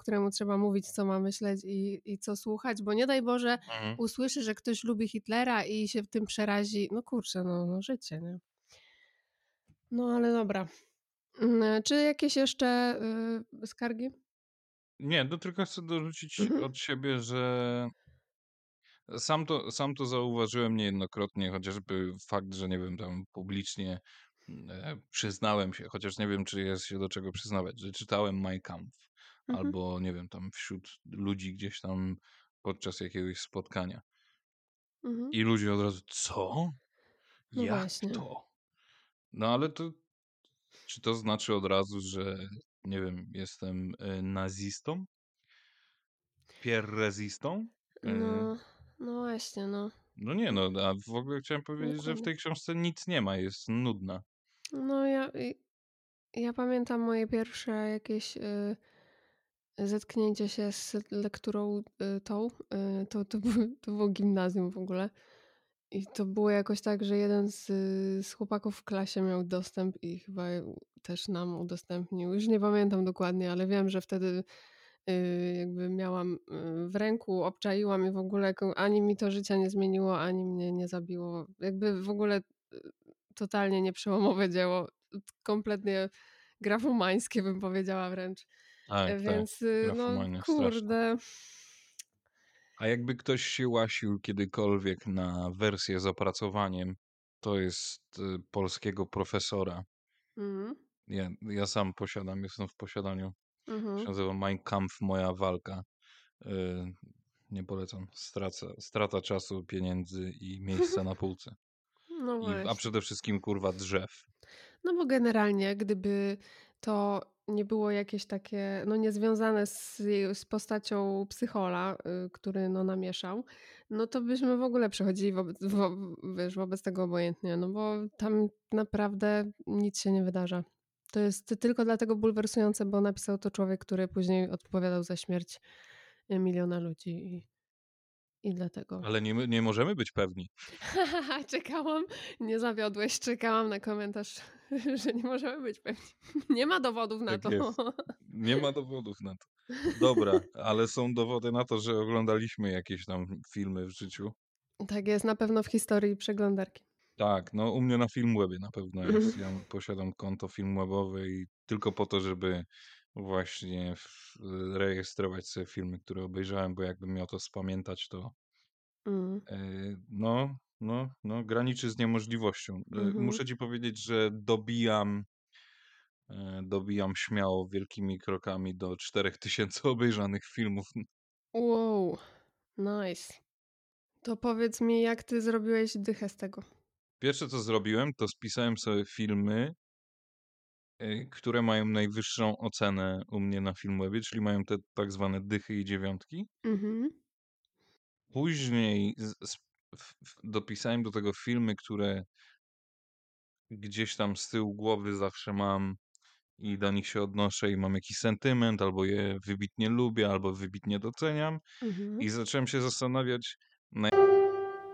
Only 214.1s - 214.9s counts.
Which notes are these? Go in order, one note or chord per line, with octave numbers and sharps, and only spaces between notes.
G4